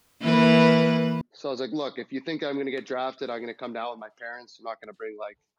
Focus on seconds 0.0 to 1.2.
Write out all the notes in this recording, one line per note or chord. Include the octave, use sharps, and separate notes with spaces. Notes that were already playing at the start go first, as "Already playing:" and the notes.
E3 A#3 B4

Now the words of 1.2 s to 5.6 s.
So I was like, "Look, if you think I'm going to get drafted, I'm going to come down with my parents. I'm not going to bring like